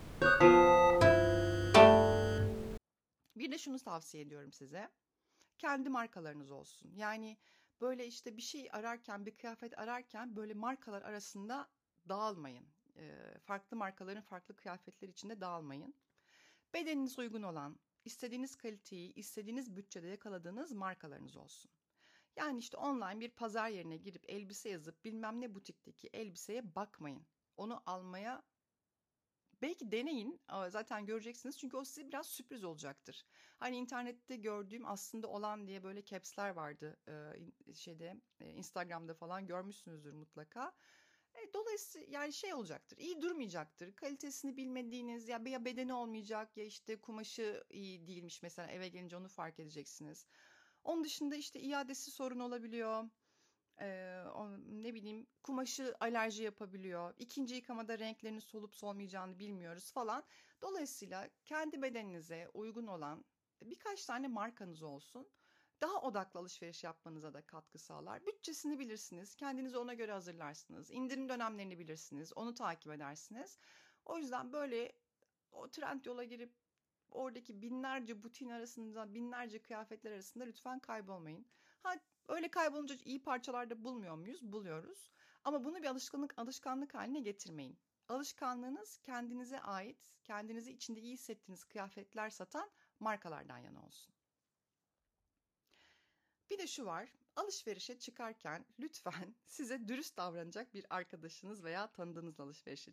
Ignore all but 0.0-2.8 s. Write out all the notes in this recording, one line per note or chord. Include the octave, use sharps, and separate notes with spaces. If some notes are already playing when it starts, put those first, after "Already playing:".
C#5 D#6 F#6 G6
F3 B3 F5 A5 D#6 B6
G2 E4
G3 A3 G4